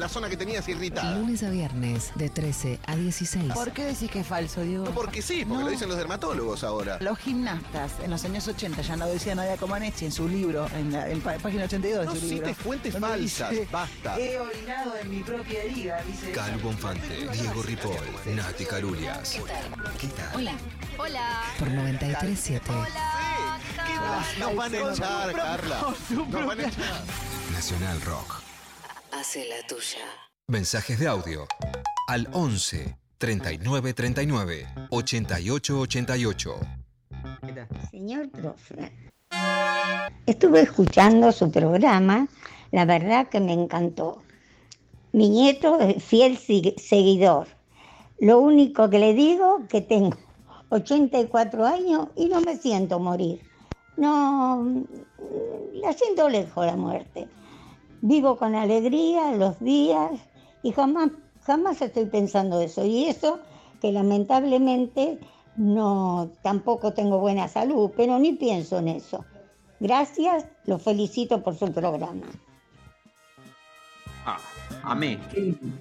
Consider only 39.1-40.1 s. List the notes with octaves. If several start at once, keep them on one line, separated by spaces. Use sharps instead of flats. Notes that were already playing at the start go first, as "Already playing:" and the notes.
F#3 F4 D5 G#5